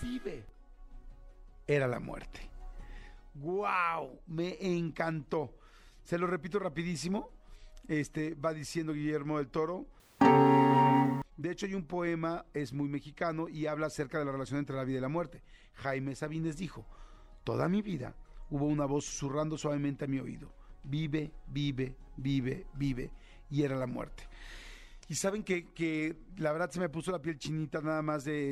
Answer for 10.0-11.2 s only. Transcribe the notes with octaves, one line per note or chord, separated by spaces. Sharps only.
C#3 B3 C#4 G4 A4 A#5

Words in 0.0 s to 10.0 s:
Vive. Era la muerte. ¡Wow! Me encantó. Se lo repito rapidísimo. Este va diciendo Guillermo del Toro.